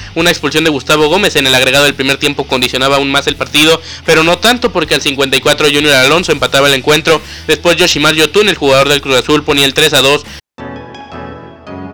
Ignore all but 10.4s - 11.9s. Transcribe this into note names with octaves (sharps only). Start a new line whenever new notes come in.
E2 B2 A3 C#4 A5
G#5
G#5
E2 B2 A3 C#4 E5
F#2 C#3 G#3 D#5